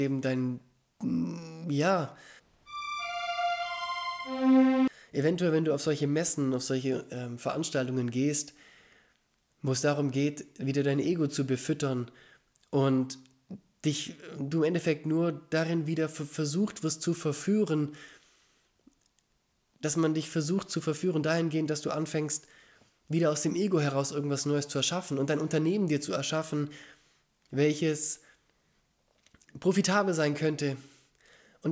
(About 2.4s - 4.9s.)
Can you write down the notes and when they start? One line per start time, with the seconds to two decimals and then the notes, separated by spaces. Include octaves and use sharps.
2.64 D6
2.97 F5
3.57 C6
4.24 C4